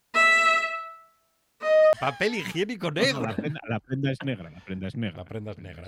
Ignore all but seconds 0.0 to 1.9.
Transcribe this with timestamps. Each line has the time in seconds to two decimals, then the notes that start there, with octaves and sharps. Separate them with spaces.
0.15 E5
1.62 D#5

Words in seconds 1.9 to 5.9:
Papel higiénico No, no, negro. la, prenda, la prenda es negra, la prenda es negra. La prenda es negra.